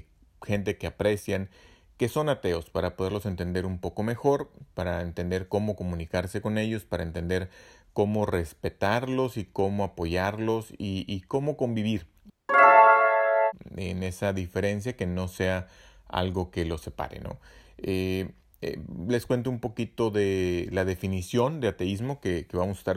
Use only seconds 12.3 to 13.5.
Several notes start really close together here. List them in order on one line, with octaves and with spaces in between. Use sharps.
C#5 F5 E5 A4